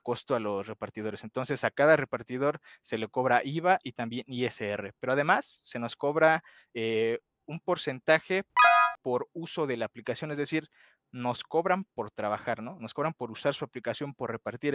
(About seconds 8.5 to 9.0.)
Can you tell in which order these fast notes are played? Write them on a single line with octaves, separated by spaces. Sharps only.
B5 D#6 G#6 F5 F#5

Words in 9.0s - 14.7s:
por uso de la aplicación, es decir, nos cobran por trabajar, ¿no? Nos cobran por usar su aplicación, por repartir